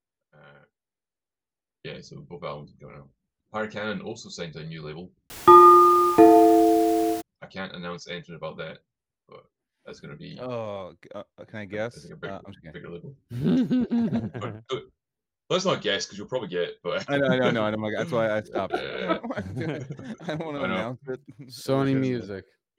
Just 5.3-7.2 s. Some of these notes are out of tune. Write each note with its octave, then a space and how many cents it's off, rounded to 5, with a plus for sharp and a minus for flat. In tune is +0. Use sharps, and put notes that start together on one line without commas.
F4 +20 A5 -10 D#6 -40
E4 +0 A4 +0 F5 +0